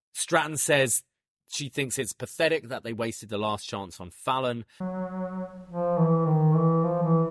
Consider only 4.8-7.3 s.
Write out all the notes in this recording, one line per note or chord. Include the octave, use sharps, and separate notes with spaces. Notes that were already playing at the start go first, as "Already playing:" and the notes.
Already playing: F#3
F3
E3
D#3
E3
F3
E3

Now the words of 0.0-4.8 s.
Stratton says she thinks it's pathetic that they wasted the last chance on Fallon.